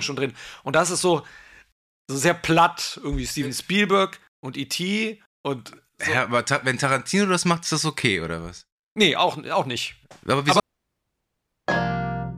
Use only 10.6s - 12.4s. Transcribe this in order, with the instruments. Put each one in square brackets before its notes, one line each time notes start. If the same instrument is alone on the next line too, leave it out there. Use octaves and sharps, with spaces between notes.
[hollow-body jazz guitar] C2 F3 [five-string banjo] A#3 D4 G#5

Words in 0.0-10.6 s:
schon drin. Und das ist so, so sehr platt, irgendwie Steven Spielberg und E.T. und. So. Ja, aber ta wenn Tarantino das macht, ist das okay, oder was? Nee, auch, auch nicht. Aber wieso?